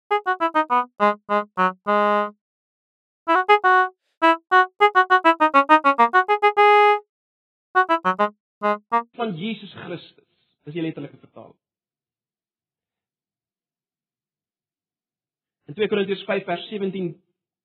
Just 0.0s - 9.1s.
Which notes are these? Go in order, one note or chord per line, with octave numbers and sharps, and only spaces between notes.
G#4
F#4
E4
D#4
B3
G#3
G#3
F#3
G#3
E4
F#4
G#4
F#4
E4
F#4
G#4
F#4
F#4
E4
D#4
C#4
D#4
C#4
A#3
F#4
G#4
G#4
G#4
F#4
E4
F#3
G#3
G#3
A#3